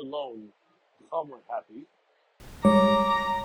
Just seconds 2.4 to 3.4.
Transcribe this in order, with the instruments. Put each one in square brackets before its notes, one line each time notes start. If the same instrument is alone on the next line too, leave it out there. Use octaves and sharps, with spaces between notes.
[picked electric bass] G3 G#3 [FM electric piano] C#5 [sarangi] A#5 [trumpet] D6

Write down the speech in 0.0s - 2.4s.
loan, are happy.